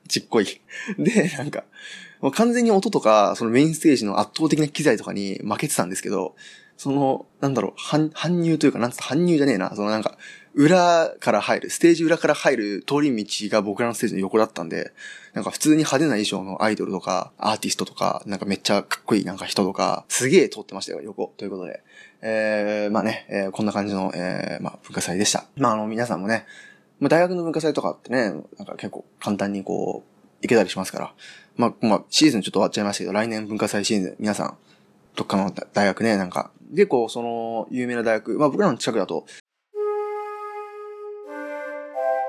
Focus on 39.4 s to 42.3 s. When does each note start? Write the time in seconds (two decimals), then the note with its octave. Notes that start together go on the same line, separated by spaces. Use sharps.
39.74 G#4
41.24 D4 C5
41.95 C5 E5 G5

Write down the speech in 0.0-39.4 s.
ちっこい。で、なんか、もう完全に音とか、そのメインステージの圧倒的な機材とかに負けてたんですけど、その、なんだろう、搬入というか、なんつった搬入じゃねえな、そのなんか、裏から入る、ステージ裏から入る通り道が僕らのステージの横だったんで、なんか普通に派手な衣装のアイドルとか、アーティストとか、なんかめっちゃかっこいいなんか人とか、すげえ通ってましたよ、横。ということで。えー、まあね、えーこんな感じの、えー、まあ文化祭でした。まああの皆さんもね、まあ大学の文化祭とかってね、なんか結構簡単にこう、行けたりしますから。まあ、まあ、シーズンちょっと終わっちゃいましたけど、来年文化祭シーズン、皆さん、どっかの大学ね、なんか、で、こう、その、有名な大学、まあ僕らの近くだと、